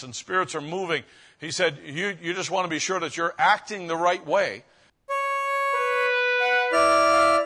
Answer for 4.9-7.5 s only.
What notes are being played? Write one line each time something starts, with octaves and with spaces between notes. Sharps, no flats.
C#5
B4
F#5
E4 D5 F6
F5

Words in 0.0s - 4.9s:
and spirits are moving, he said, you, you just want to be sure that you're acting the right way